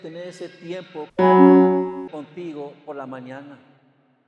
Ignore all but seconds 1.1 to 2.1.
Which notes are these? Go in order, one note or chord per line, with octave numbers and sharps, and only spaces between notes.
F#3 C#5 G#5 B5
C#4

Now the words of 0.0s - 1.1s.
tener ese tiempo